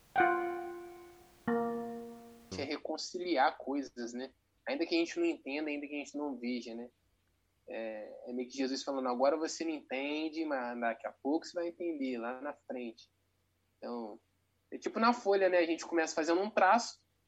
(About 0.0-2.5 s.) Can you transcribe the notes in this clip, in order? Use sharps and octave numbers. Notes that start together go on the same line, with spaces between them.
F4 F#5 G5
A#3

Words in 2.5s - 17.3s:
A arte é reconciliar coisas, né? Ainda que a gente não entenda, ainda que a gente não veja, né? É, é meio que Jesus falando, agora você não entende, mas daqui a pouco você vai entender, lá na frente. Então, é tipo na folha, né? A gente começa fazendo um traço,